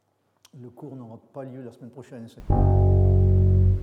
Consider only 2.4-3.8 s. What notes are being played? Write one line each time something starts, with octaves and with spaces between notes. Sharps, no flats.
F#1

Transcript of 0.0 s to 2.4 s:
le cours n'aura pas lieu la semaine prochaine.